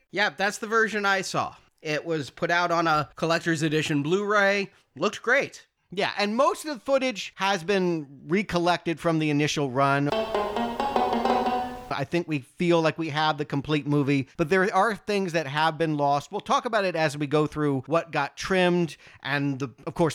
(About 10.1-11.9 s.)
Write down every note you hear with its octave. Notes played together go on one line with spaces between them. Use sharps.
A3
G#3
A#3
C#4
B3
A#3
C4
B3
B3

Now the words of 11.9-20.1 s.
I think we feel like we have the complete movie, but there are things that have been lost. We'll talk about it as we go through what got trimmed and the of course